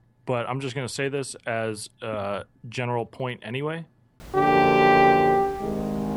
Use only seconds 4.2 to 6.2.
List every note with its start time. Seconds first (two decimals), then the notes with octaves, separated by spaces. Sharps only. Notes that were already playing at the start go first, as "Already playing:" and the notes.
4.35 F#2 D3 F3 A#3 G4
5.59 C2 C3 D#3 G#3